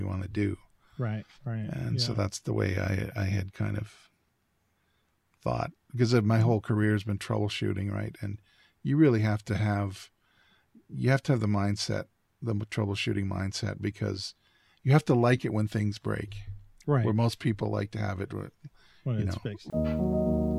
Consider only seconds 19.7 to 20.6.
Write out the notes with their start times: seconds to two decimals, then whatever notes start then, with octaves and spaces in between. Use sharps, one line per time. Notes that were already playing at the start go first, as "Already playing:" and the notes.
19.72 D#2 D#5
19.99 F#3
20.13 D#5
20.25 D#2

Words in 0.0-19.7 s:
want to do right right and so that's the way I I had kind of thought because of my whole career has been troubleshooting, right? And you really have to have you have to have the mindset, the troubleshooting mindset, because you have to like it when things break. right Where most people like to have it, when, when you it's know, fixed